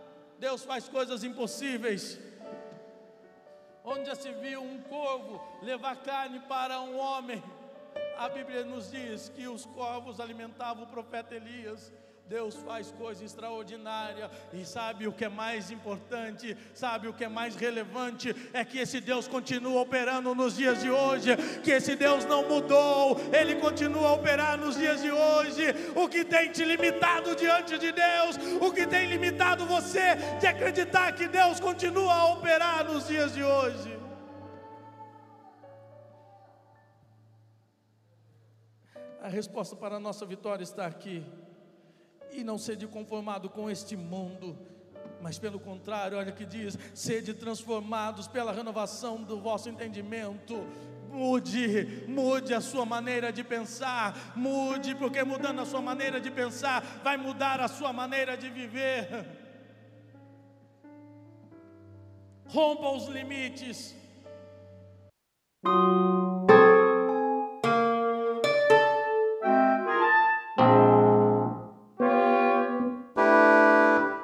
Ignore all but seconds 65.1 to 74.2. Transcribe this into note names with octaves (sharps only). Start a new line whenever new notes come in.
F#3 F4 C6 D#6
C4 A4 C#6 D#6 G#6
G#5
A#3
D5
A4
G#3 C4 F#4 E5 G5
E4 F4 G#4 A#4
A5
A#1 G#3 C4
B3 F4 G4 C#5
A3 D4 E4 G4 B4